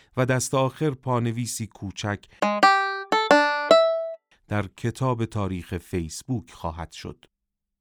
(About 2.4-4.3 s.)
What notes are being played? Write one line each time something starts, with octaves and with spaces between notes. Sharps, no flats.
G#3
G4
A4
D4
E5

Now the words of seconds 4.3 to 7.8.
در کتاب تاریخ فیسبوک خواهد شد.